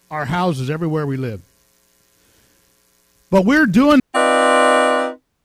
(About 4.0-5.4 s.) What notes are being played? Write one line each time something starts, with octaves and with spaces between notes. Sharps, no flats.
C4 D#4 F4 B4 D5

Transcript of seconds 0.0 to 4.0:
our houses everywhere we live. But we're doing